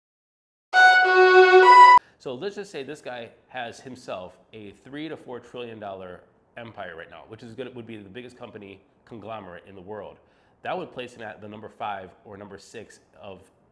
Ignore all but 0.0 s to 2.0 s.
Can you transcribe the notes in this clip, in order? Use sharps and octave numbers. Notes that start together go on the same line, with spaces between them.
F#5
F#4
B5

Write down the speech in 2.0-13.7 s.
So let's just say this guy has himself a three to four trillion dollar empire right now, which is good. Would be the biggest company conglomerate in the world. That would place him at the number five or number six of